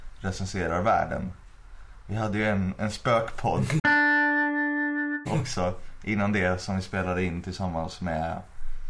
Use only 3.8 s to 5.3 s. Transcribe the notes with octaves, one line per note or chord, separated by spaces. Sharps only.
D4